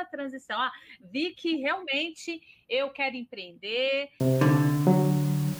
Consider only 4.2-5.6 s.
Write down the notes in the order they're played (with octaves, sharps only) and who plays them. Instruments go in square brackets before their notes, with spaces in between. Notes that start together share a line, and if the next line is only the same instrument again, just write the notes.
[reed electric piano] C3
[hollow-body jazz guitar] D3
[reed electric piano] F#3